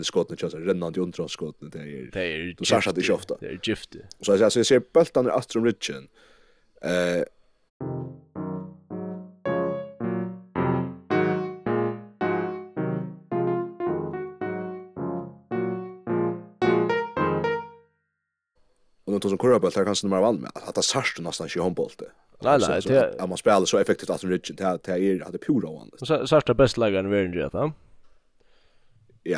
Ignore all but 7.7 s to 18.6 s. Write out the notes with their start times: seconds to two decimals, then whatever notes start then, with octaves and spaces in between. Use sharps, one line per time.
7.80 F2 C3 D#3
8.35 F#2 D#3 F#3
8.90 G#2 F#3
9.45 F#2 C#3 F3 G#3 C#5
10.00 A#2 F#3
10.55 F2 C3 F#3
11.10 G#2 D#3 F#3 F#4
11.66 A#2 G#3
12.21 G#2 F3 G#3 F#4
12.76 C3 D#3 F#3
13.31 C3 F3 G#3 F4
13.47 F4
13.80 F4
13.86 F2 D#3 G#3 F#4
14.13 F#4
14.41 G#2 F#3 F#4
14.96 F#2 C#3 F3 G#3
15.51 A#2 F#3 F#4
16.07 A#2 F3 G#3
16.62 A#2 F3 G#3 F#4
16.89 A#4
17.16 F2 D#3 G#3 C5
17.44 A#4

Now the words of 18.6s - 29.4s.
och något som kurrar bultar kanske nummer vann med att det särst nästan i handbollen. Nej nej, det är man spelar så effektivt Astrum Ridgen det det är hade pura av han. Särsta bästa lagaren i världen ja. Ja,